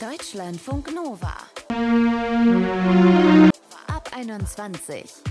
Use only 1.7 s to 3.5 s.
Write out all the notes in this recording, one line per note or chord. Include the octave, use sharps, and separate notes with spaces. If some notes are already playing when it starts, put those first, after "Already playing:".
Already playing: A#3
F#3
F4
D#4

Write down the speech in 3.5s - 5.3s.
Ab 21